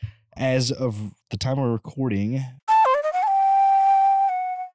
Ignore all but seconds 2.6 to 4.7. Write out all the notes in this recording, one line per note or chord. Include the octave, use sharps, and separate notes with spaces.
A5
C5
D5
D#5
F#5
A5
G5
F#5
F#5